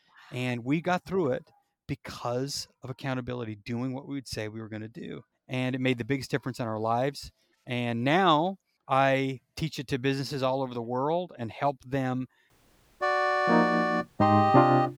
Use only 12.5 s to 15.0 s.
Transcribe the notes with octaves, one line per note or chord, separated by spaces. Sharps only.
F#4 D5
F3 A#3 D#4
G#2 D#4 G4 D#5 C6
C3 D4 F4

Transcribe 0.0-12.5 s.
and we got through it because of accountability, doing what we would say we were going to do, and it made the biggest difference in our lives. And now I teach it to businesses all over the world and help them